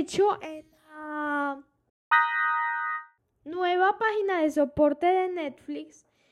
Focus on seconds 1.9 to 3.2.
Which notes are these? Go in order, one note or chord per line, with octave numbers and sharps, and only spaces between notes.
A#5 D#6 F#6 G6 A#6 B6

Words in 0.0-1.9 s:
hecho, en la